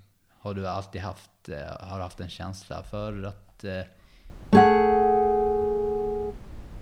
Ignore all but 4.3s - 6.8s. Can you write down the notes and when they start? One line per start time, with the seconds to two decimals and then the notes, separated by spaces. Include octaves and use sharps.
4.53 A3 G#4 F#5